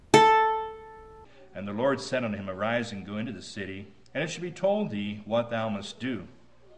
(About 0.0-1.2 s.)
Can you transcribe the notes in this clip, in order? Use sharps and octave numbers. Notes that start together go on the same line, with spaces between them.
A4